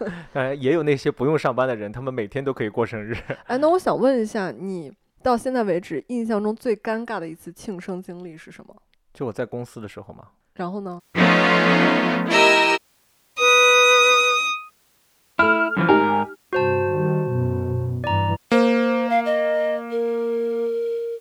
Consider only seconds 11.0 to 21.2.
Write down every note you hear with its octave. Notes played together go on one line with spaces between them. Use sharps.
F3 A3 B3 C#4 D#4 F4
E4 G4 A#4 D#5 E6
B4 D#6
A3 E4 F6
F#2 E3 F3
G#2 D#4 G4 A#4 G#5
G2 C3 F#4 C5 A5
D#3 G3
F#2 B2
G2 E3 D5 A#5
A#3 C5
F5
D#5
A#4